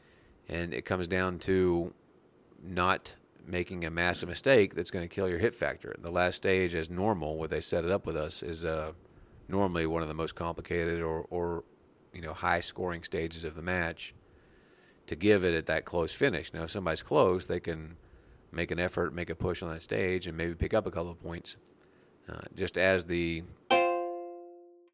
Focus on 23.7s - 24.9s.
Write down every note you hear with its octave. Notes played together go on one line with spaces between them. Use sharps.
F4 C5 G5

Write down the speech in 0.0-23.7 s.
and it comes down to not making a massive mistake that's going to kill your hit factor. The last stage, as normal, what they set it up with us is uh, normally one of the most complicated or, or you know high scoring stages of the match to give it at that close finish. Now, if somebody's close, they can make an effort, make a push on that stage, and maybe pick up a couple of points. Uh, just as the